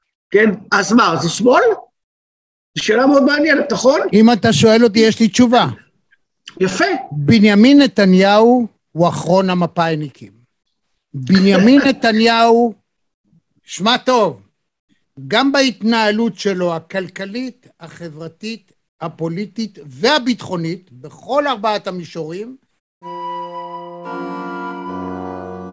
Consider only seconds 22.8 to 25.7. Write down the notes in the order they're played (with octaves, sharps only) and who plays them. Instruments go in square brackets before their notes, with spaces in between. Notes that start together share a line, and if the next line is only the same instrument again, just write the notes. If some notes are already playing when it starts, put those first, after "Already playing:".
[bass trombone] F3 [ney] B5
[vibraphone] F#3 C#4 F4 [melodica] A#3 D4 A#4 [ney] B5
[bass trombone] F#2 [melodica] A#3 B4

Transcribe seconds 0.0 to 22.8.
כן, אז מה, אז הוא שמאל? זו שאלה מאוד מעניינת, נכון? אם אתה שואל אותי, יש לי תשובה. יפה. בנימין נתניהו הוא אחרון המפא"יניקים. בנימין נתניהו, שמע טוב, גם בהתנהלות שלו הכלכלית, החברתית, הפוליטית והביטחונית, בכל ארבעת המישורים,